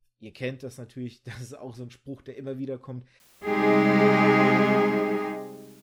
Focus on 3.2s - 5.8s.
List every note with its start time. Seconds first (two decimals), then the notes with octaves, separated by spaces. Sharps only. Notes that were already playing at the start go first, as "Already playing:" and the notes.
3.44 C3 G3 G#3 D#4 G4 G#4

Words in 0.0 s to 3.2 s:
Ihr kennt das natürlich, das ist auch so ein Spruch, der immer wieder kommt.